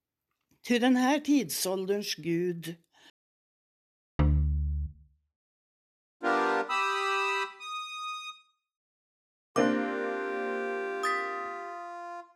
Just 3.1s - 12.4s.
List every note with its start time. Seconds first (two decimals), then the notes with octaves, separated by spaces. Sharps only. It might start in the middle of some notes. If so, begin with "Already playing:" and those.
4.19 D2
6.23 G3 B3 D4 F4 G4 A#4
6.69 G4 B5 D#6 E6
7.60 D#6
9.56 A#3 C4 D4 F4 G4 D6
11.03 D#6 A6 B6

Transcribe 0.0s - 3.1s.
Ty den här tidsålderns Gud